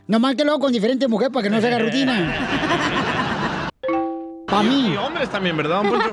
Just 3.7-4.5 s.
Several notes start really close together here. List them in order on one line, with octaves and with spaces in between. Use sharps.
C5 E4 G5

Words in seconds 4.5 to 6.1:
Pa' mí. Y hombres también, ¿verdad?